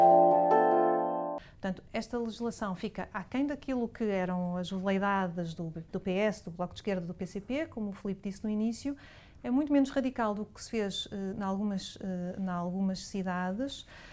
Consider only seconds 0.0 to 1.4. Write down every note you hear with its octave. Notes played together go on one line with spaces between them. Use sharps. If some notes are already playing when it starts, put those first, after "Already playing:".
Already playing: F3 A3 C5 D5 E5 G5
D4
F3
B3 A4 C5
F4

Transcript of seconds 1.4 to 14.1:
Portanto, esta legislação fica aquém daquilo que eram as veleidades do, do PS, do Bloco de Esquerda, do PCP, como o Filipe disse no início, é muito menos radical do que se fez uh, em algumas, uh, algumas cidades.